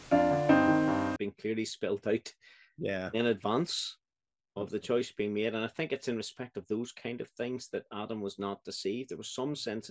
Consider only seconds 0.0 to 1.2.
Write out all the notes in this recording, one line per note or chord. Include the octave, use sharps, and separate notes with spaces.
F2 D4 F4
D3
G2 C4 D#4
D#3
G2